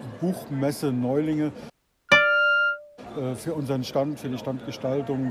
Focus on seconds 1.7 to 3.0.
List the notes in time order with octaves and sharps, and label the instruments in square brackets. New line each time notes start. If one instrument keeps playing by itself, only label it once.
[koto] D5 [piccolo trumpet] F6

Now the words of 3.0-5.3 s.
äh, für unseren Stand, für die Standgestaltung.